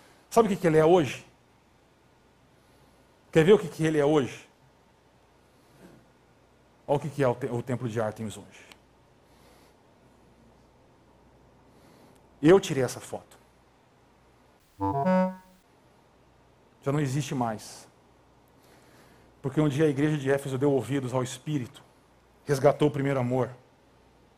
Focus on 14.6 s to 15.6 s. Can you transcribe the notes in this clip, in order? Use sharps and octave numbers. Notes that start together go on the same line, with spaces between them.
G2
C#3
F#3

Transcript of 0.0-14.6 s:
Sabe o que, que ele é hoje? Quer ver o que, que ele é hoje? Olha o que, que é o, te o templo de Ártemis hoje. Eu tirei essa foto